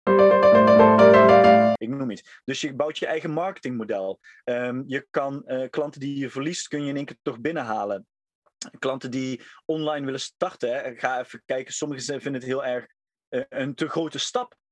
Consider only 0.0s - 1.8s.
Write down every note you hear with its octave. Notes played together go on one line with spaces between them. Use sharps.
G3 C5
D5
G3 C5
D5
A2 C5
D5
A2 A4 C5
G3 A#4 D5
C5 E5
G3
D5 F5
A2 D5 F5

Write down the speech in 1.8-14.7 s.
Ik noem iets. Dus je bouwt je eigen marketingmodel. Um, je kan uh, klanten die je verliest, kun je in één keer toch binnenhalen. Klanten die online willen starten, ga even kijken. Sommigen vinden het heel erg uh, een te grote stap